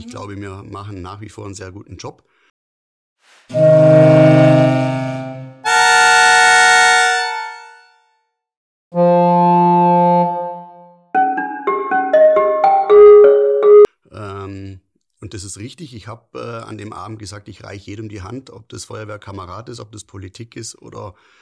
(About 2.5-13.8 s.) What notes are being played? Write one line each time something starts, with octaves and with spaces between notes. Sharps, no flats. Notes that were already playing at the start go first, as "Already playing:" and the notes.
C3 D#3 D#5
A#4 F#5 A5
F3
C#4
D4
G4
C#4
D#5
G4
G5
G#4
C#5
G#4